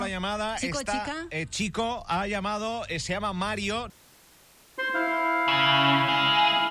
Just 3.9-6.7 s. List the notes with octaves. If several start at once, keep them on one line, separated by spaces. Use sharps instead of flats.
C5 C6
E4 F5
C#3
G#3